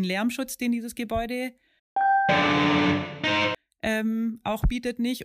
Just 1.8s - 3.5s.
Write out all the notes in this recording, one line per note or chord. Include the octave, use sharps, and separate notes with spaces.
G5 G6
F#2 D3 D5
D#4 C5